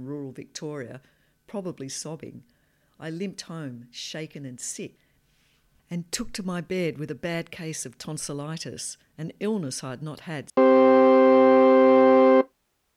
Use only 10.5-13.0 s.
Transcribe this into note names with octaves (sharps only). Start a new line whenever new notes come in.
C4 G4 C5